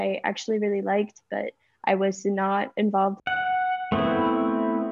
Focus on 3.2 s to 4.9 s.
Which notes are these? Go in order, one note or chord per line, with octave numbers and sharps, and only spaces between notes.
F#5
A3 B3 C4 E4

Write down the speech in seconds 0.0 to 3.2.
I actually really liked, but I was not involved